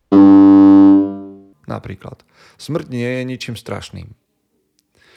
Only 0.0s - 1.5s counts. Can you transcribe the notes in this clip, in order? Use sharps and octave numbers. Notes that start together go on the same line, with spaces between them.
G2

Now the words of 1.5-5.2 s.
Napríklad, smrť nie je ničím strašným.